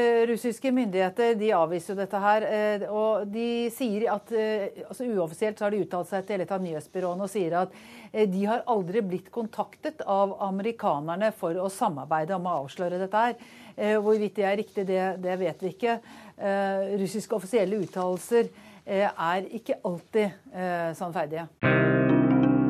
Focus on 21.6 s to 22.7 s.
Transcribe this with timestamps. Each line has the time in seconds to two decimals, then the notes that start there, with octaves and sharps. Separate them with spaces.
21.63 C2 C3 D#3
22.09 D4 F4
22.31 C4
22.43 D4